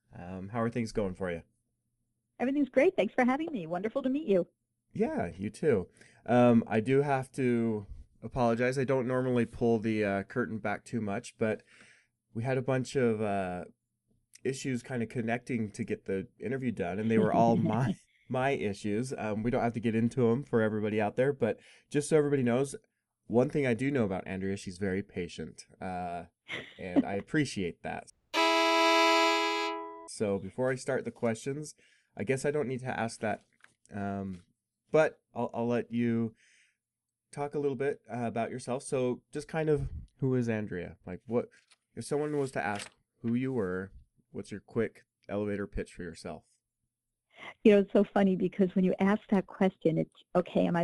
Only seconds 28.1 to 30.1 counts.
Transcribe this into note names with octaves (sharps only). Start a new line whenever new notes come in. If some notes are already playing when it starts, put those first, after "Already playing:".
E4 G#4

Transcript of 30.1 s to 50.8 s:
So before I start the questions, I guess I don't need to ask that um, but I'll, I'll let you talk a little bit uh, about yourself. So just kind of who is Andrea? Like what, if someone was to ask who you were, what's your quick elevator pitch for yourself? You know, it's so funny because when you ask that question, it's okay, am I